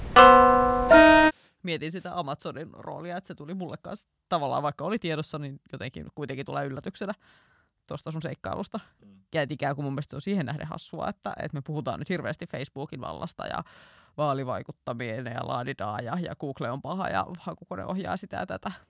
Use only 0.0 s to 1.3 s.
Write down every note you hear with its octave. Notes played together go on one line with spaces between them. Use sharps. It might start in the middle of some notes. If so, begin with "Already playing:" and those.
B3 C5 D6 E6
D#4 E5 F6